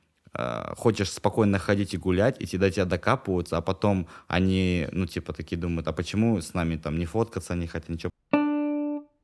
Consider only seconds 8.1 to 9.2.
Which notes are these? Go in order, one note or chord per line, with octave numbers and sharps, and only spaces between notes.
D4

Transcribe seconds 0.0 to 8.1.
э, хочешь спокойно ходить и гулять, и до тебя докапываются, а потом они, ну, типа, такие думают, а почему с нами там не фоткаться, не хотят ничего?